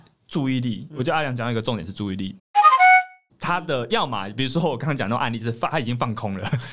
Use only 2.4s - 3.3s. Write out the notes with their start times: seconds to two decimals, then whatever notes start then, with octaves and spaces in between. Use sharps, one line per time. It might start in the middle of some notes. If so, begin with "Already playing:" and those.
2.55 G#5
2.63 D#6
2.71 C6
2.79 F#5